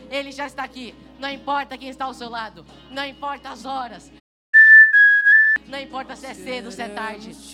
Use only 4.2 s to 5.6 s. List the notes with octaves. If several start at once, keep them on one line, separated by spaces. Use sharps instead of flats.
A6
G#6
G#6
A6